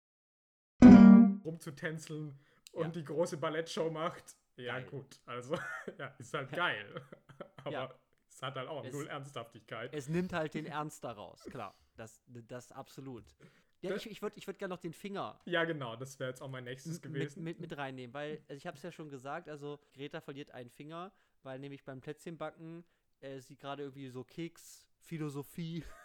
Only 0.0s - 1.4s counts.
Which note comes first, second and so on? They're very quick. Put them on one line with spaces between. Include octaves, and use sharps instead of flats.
B3 G3 A#3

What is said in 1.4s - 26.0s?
rumzutänzeln und die große Ballettshow macht ja, geil. gut. Also, ja, ist halt geil. Aber ja. es hat halt auch es, null Ernsthaftigkeit. Es nimmt halt den Ernst daraus, klar. Das, das absolut. Ja, ich, ich würde ich würd gerne noch den Finger. Ja, genau, das wäre jetzt auch mein nächstes gewesen. Mit, mit, mit reinnehmen, weil, also ich habe es ja schon gesagt, also Greta verliert einen Finger, weil nämlich beim Plätzchenbacken äh, sie gerade irgendwie so Keks-Philosophie